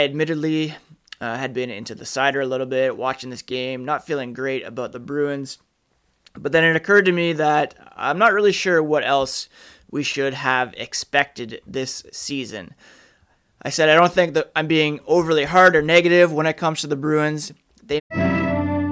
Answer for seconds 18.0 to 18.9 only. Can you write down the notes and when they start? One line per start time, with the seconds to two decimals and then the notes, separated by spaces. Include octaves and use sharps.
18.15 F#2 C3 D#3 G3 E4 E5
18.46 D4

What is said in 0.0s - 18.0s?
admittedly uh, had been into the cider a little bit, watching this game, not feeling great about the Bruins. But then it occurred to me that I'm not really sure what else we should have expected this season. I said I don't think that I'm being overly hard or negative when it comes to the Bruins. They